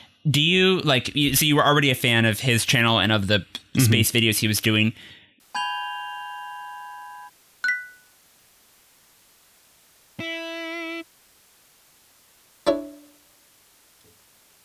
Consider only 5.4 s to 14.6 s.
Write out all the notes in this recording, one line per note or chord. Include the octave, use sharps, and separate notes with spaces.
G#5 B5 G6 G#6 F7 G7
F#6 B6
E4
D4 E4 C#5